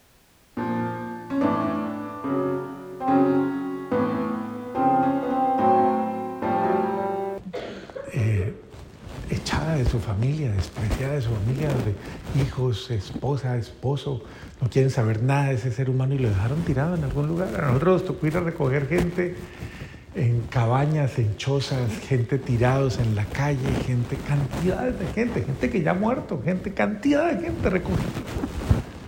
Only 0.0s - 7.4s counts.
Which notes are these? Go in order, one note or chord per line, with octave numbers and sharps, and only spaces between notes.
A#2 F3
C#4
A2 E3 D4
C#3 F#3
C4
C#3 F#3 C#4
A2 E3 B3
C#3 F3 C4
C#4
B3
C4
A2 F#3 C4
A2 F3 G3
F#3
G3
G3